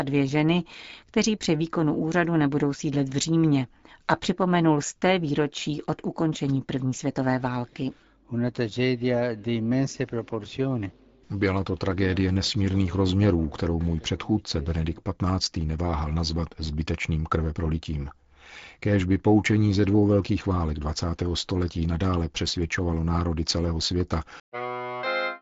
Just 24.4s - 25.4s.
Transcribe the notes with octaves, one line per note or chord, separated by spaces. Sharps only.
B2
G#3 C4 F4 C5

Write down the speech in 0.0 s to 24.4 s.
dvě ženy, kteří při výkonu úřadu nebudou sídlet v Římě a připomenul z té výročí od ukončení první světové války. Byla to tragédie nesmírných rozměrů, kterou můj předchůdce Benedikt XV. neváhal nazvat zbytečným krveprolitím. Kéž by poučení ze dvou velkých válek 20. století nadále přesvědčovalo národy celého světa